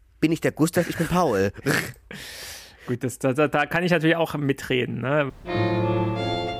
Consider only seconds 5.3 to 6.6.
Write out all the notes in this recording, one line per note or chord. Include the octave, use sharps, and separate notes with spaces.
A2 F3 F#3 D#4 F4
D4
F2 C#4 F5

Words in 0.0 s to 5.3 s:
bin nicht der Gustav, ich bin Paul. Gut, das, da, da kann ich natürlich auch mitreden, ne?